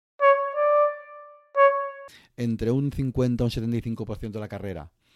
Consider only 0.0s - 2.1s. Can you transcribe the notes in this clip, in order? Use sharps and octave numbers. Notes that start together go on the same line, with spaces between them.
C#5
D5
C#5